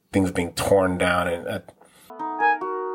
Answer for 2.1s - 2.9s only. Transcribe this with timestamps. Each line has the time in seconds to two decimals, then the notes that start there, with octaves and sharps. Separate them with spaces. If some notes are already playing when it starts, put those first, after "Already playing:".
Already playing: A3 B3
2.19 D#4
2.40 A#4 G#5
2.61 F#4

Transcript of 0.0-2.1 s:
things being torn down and, uh,